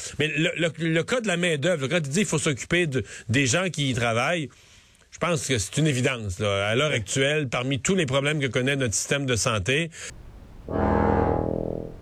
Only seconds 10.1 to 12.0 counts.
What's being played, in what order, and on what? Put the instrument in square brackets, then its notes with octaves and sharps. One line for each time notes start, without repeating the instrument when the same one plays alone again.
[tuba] E1 [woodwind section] C#2 F#2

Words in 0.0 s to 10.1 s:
Mais le, cas de la main d'œuvre, quand il dit qu'il faut s'occuper de, des gens qui y travaillent, je pense que c'est une évidence. À l'heure actuelle, parmi tous les problèmes que connaît notre système de santé,